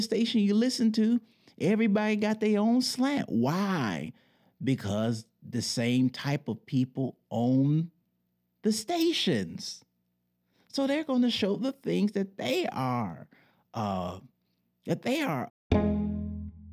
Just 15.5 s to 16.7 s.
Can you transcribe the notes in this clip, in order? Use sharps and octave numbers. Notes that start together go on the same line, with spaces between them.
E2 G#3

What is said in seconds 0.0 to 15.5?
station you listen to, everybody got their own slant. Why? Because the same type of people own the stations. So they're going to show the things that they are uh, that they are